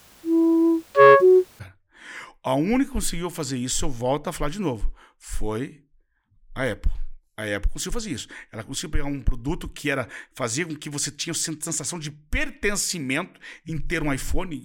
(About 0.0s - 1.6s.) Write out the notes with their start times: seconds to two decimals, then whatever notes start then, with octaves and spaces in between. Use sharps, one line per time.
0.25 E4
0.97 G#4 C#5
1.21 F#4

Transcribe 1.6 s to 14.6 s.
cara. A única que conseguiu fazer isso, eu volto a falar de novo, foi a Apple. A Apple conseguiu fazer isso. Ela conseguiu pegar um produto que era fazia com que você tinha sensação de pertencimento em ter um iPhone.